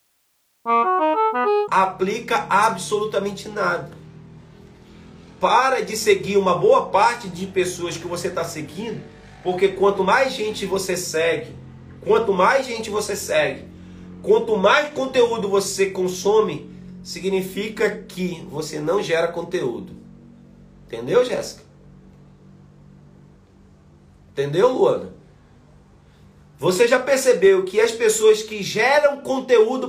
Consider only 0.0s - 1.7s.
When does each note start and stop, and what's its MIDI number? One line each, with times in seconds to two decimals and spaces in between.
0.67 0.84 58
0.85 0.96 66
1.00 1.11 63
1.15 1.29 69
1.34 1.41 59
1.45 1.62 68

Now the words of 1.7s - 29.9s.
aplica absolutamente nada. Para de seguir uma boa parte de pessoas que você está seguindo, porque quanto mais gente você segue, quanto mais gente você segue, quanto mais conteúdo você consome, significa que você não gera conteúdo. Entendeu, Jéssica? Entendeu, Luana? Você já percebeu que as pessoas que geram conteúdo